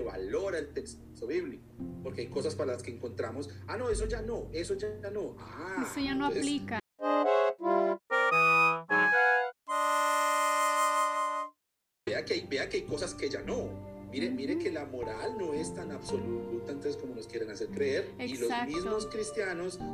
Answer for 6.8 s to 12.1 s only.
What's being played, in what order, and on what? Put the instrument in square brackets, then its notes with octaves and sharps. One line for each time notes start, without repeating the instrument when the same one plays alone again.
[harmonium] D4 G#4 C5 D#5
G#4 C5 C#5 E5 F#5
G3 E4 F4
[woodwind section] C4 D5 D6 [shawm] A#4
[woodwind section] E3 [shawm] D#6
[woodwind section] G#2 D3 F#3 [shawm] G#5
[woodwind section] B4 F5 F#5
[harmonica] D4 D#5 C6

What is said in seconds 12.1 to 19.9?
Vea que, hay, vea que hay cosas que ya no. Mire, mire que la moral no es tan absoluta entonces como nos quieren hacer creer y los mismos cristianos